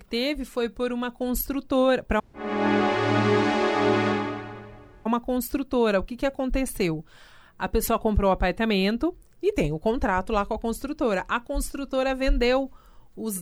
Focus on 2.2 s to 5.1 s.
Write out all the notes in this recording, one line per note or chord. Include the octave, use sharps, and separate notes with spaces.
A2 G#3 D4 F#4 G#4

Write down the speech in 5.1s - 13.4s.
uma construtora. O que que aconteceu? A pessoa comprou o apartamento e tem o contrato lá com a construtora. A construtora vendeu os